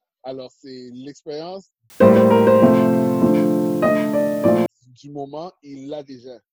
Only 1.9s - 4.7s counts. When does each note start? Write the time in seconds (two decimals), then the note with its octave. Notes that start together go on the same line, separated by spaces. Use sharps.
2.00 A2 G3 A#3 C5
2.16 C5
2.30 A#4
2.47 C5
2.62 C3 F3 A3
3.22 D3 F3 A3
3.82 D3 A3 D#5
4.13 D5
4.44 A#2 F3 A3 D5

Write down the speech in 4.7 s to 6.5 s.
du moment, il l'a déjà.